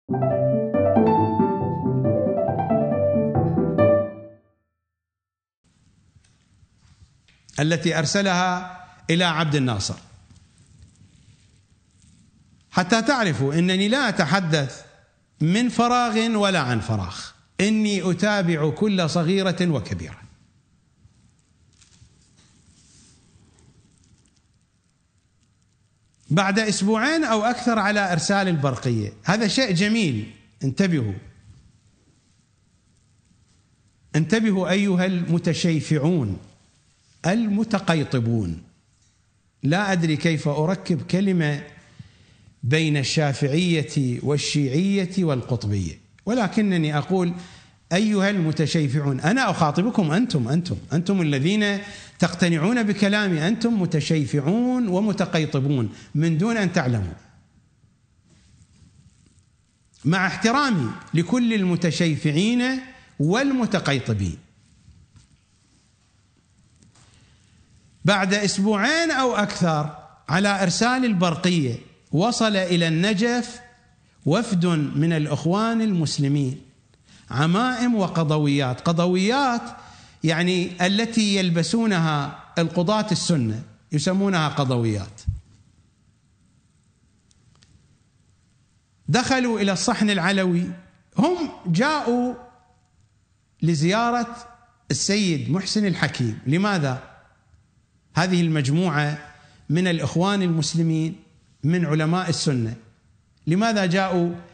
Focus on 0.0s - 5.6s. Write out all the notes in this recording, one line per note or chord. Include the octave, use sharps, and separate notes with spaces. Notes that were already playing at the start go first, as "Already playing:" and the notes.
C3 G3 G5
E5
C3 D5
A3
G2 D5
E5
E3 A3 G5
A5
A2
G3
E2
C3 G3
A2 D5
C5
G3 D5
E5
E2 G5
G5
D3 A3 E5
D5
G2 D5
D3 A3
E2
E3 G3
A2 D5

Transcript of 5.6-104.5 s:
التي أرسلها إلى عبد الناصر. حتى تعرفوا إنني لا أتحدث من فراغ ولا عن فراغ. إني أتابع كل صغيرة وكبيرة. بعد أسبوعين أو أكثر على إرسال البرقية. هذا شيء جميل. انتبهوا. انتبهوا أيها المتشيفعون. المتقيطبون. لا أدري كيف أركب كلمة بين الشافعية والشيعية والقطبية. ولكنني أقول أيها المتشيفعون أنا أخاطبكم أنتم أنتم أنتم الذين تقتنعون بكلامي أنتم متشيفعون ومتقيطبون من دون أن تعلموا. مع احترامي لكل المتشيفعين والمتقيطبين. بعد أسبوعين أو أكثر على إرسال البرقية وصل إلى النجف وفد من الإخوان المسلمين. عمائم وقضويات. قضويات يعني التي يلبسونها القضاة السنة يسمونها قضويات. دخلوا إلى الصحن العلوي. هم جاءوا لزيارة السيد محسن الحكيم. لماذا؟ هذه المجموعة من الإخوان المسلمين من علماء السنة. لماذا جاءوا